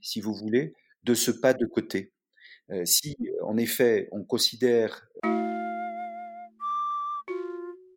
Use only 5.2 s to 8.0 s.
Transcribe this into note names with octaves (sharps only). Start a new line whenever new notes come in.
A3 E4 F#4 F5
D6
F4 F#4